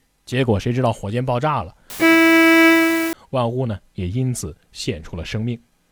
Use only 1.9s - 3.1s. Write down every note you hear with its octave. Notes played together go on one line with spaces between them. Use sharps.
E4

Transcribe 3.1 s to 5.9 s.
万户呢也因此献出了生命。